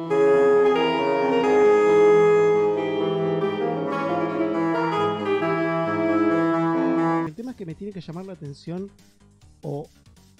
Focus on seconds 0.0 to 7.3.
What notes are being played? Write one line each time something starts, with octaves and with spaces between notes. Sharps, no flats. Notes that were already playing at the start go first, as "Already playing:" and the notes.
Already playing: E3
C#3 G#4
F2
F2
G#4
E3 A#4
C#3
F2
A#4
G#2 G#4
G#2
E3
E3
G#2
G#2
E3 G4
E3
G#2
G#2 G4
A#3
E3
C#4
E3 C#4
G#2 F4
E4
G#2 C#4
E4
E3
E3 A#4
G#2 G#4
G#2 G#4
G4
E3 E4
E3
G#2
G#2
E3
E3
F2
E3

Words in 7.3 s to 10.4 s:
El tema es que me tiene que llamar la atención o,